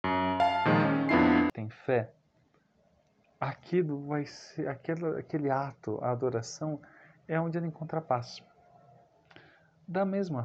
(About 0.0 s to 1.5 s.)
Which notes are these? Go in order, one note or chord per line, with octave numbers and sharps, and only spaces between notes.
F#2
F5 A5
A#2 D#3 F3 G#3
C#4
F2 B3 D4 E4 F4 C7